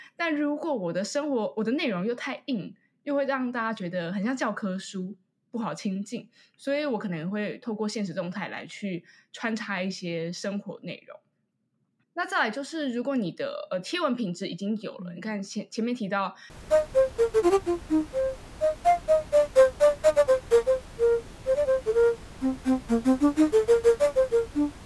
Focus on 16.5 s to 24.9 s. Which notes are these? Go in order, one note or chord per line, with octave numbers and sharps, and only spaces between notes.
D#5
C5
A#4
A4
F4
G4
F4
D#4
C5
D#5
F5
D#5
D5
C5
D5
D#5
D5
C5
A#4
C5
A#4
C5
D5
C5
A4
A#4
C4
C4
A#3
C4
D4
D#4
A4
A#4
A#4
D5
C5
A#4
D4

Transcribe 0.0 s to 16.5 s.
但如果我的生活我的内容又太硬，又会让大家觉得很像教科书。不好亲近，所以我可能会透过现实动态来去穿插一些生活内容。那再来就是，如果你的呃贴文品质已经有了，你看前前面提到